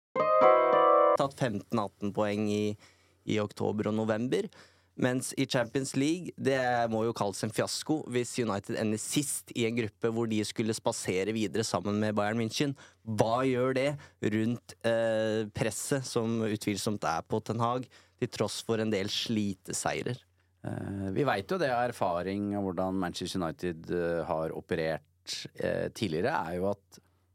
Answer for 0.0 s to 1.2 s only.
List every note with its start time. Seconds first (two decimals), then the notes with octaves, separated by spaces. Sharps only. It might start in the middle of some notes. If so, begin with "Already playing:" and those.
0.16 C5 D#5
0.41 E4 F#4 B4 C5
0.73 D5